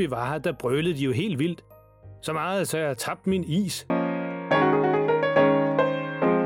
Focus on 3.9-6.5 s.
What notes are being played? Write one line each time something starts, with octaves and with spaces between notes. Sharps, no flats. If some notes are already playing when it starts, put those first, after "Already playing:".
Already playing: F3 A#3 C#4 D#5
D#3 G#3 C#4 C#5
F#4
G#4
F#4
G#4
A#4
C#5
D#3 G#3 C#4 C#5
C5
F3 G#3 C4